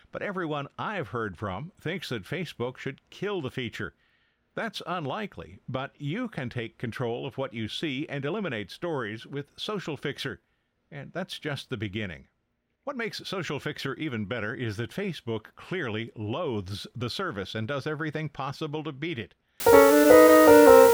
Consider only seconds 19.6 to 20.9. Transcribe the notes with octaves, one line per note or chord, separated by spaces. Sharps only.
A#4
C#4 A4
D4
D4
D#4 B4
D#4
D4 A#4
C4 A#4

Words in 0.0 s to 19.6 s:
but everyone I've heard from thinks that Facebook should kill the feature. That's unlikely, but you can take control of what you see and eliminate stories with Social Fixer. And that's just the beginning. What makes Social Fixer even better is that Facebook clearly loathes the service and does everything possible to beat it.